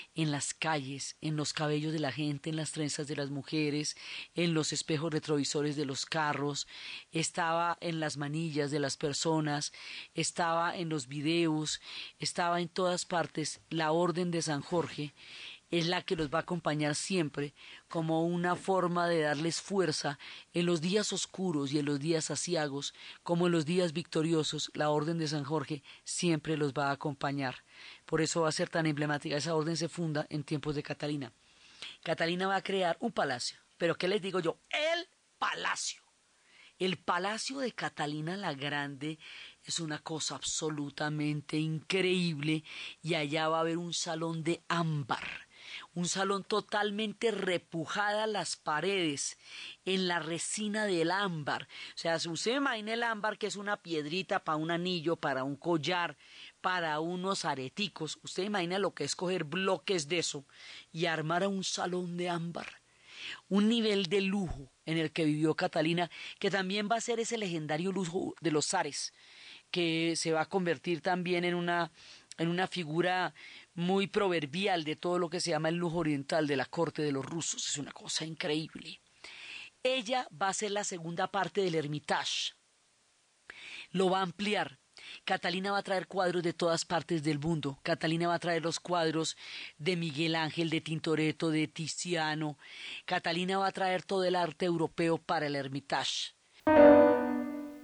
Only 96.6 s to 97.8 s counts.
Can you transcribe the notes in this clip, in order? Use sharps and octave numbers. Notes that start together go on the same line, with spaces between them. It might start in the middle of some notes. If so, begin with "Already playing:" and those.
D#4
B3 D4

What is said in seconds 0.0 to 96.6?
en las calles, en los cabellos de la gente, en las trenzas de las mujeres, en los espejos retrovisores de los carros, estaba en las manillas de las personas, estaba en los videos, estaba en todas partes la Orden de San Jorge es la que los va a acompañar siempre como una forma de darles fuerza en los días oscuros y en los días asiagos, como en los días victoriosos, la Orden de San Jorge siempre los va a acompañar. Por eso va a ser tan emblemática. Esa orden se funda en tiempos de Catalina. Catalina va a crear un palacio. Pero ¿qué les digo yo? El palacio. El palacio de Catalina la Grande es una cosa absolutamente increíble y allá va a haber un salón de ámbar un salón totalmente repujada las paredes, en la resina del ámbar. O sea, si usted imagina el ámbar, que es una piedrita para un anillo, para un collar, para unos areticos, usted imagina lo que es coger bloques de eso y armar a un salón de ámbar. Un nivel de lujo en el que vivió Catalina, que también va a ser ese legendario lujo de los zares, que se va a convertir también en una en una figura muy proverbial de todo lo que se llama el lujo oriental de la corte de los rusos. Es una cosa increíble. Ella va a ser la segunda parte del Hermitage. Lo va a ampliar. Catalina va a traer cuadros de todas partes del mundo. Catalina va a traer los cuadros de Miguel Ángel, de Tintoretto, de Tiziano. Catalina va a traer todo el arte europeo para el Hermitage